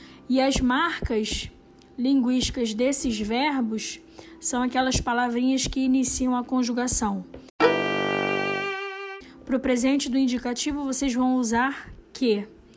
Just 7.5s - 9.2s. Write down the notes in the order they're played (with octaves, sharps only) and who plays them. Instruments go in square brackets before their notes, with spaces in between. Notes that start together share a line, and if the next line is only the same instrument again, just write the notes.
[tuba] G1 [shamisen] E4 A#4 B4 [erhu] G4